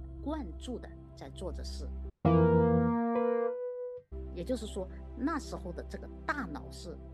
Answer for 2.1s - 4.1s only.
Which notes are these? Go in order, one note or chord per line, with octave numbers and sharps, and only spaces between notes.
F2 E3 A#3 B4
B4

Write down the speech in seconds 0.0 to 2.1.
贯注的在做着事。